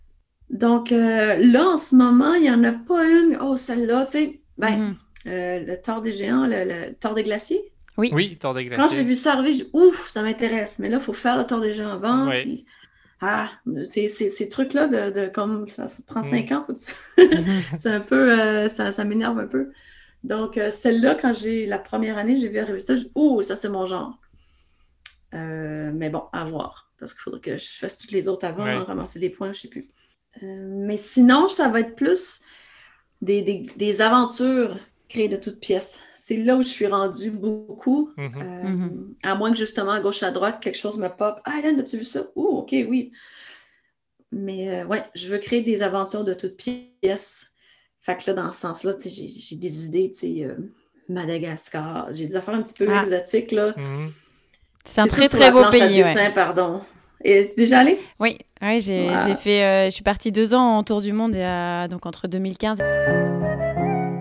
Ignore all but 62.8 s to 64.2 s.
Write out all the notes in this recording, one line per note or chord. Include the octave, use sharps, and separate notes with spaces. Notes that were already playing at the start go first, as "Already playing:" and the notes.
Already playing: C#2 D5
C#3 F3
C#2 D#5
E5
C#3 F3 F5
G5
F#5